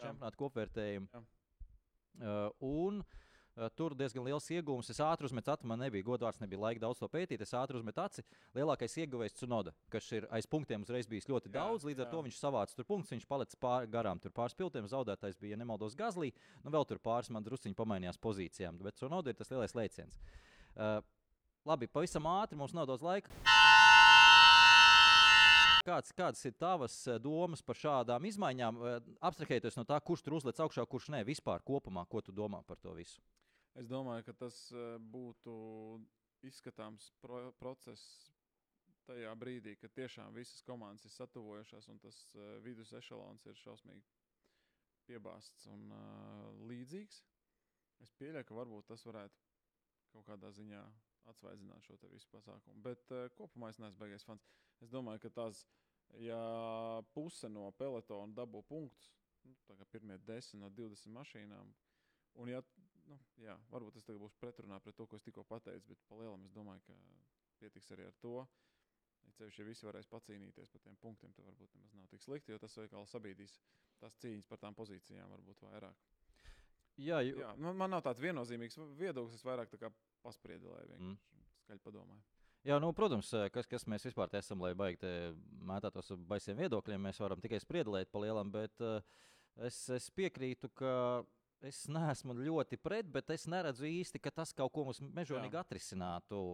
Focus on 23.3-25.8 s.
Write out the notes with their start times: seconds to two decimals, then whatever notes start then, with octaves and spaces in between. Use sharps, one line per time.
23.46 A5 A#5 C6 E6 F#6 G6